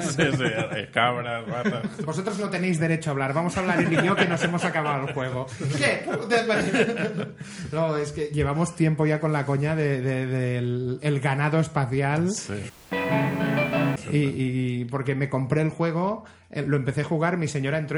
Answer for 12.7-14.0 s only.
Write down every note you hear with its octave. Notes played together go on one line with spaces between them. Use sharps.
F#2 B4
C#3 E3 A3
F#2
C#3 E3 A3
E2 D5
C#3 E3 B3 E5